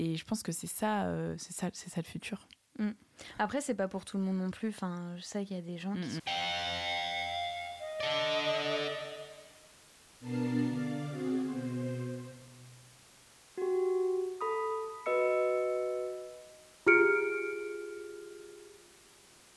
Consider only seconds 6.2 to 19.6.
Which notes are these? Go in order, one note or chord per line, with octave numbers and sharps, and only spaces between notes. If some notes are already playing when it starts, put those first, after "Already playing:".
F5 G5
D#5
A4 D5
B2 B3 D4 A#4 A5 C7
D3 D5 F5 D6
C4 F#4 G#4
B2 C5
F#4 G4
A4 B5 D#6
F#4 B4 D#5 E6 C#7
F4 G4 G#4 F6 C#7 D7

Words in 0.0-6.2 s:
Et je pense que c'est ça, euh, c'est ça, c'est ça le futur. Après, c'est pas pour tout le monde non plus. Enfin, je sais qu'il y a des gens qui Mm, mm.